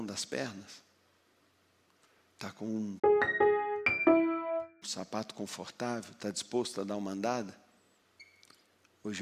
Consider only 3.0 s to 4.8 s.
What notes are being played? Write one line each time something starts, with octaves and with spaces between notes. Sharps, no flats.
G#4
A#6
G#4
D7
E4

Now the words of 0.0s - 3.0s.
das pernas? Está com um